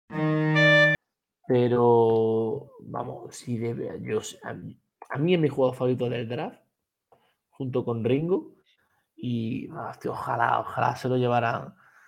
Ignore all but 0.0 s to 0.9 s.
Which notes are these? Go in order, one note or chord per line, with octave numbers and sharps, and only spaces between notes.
D#3
D5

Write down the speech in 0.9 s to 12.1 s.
Pero, vamos, si debe. Yo, a, mí, es mi juego favorito del draft. Junto con Ringo. Y, ojalá, ojalá se lo llevaran.